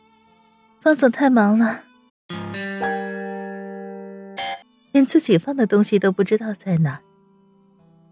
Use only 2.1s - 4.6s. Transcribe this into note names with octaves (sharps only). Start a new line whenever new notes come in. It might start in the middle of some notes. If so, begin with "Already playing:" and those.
G#2 F3
G3
A#4 G5 G#6
C#5 F5 G5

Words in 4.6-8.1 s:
连自己放的东西都不知道在哪。”